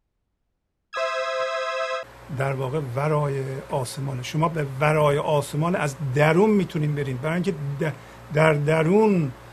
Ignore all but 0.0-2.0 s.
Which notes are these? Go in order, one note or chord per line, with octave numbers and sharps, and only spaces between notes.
C5 E5 D#6 E6 G#6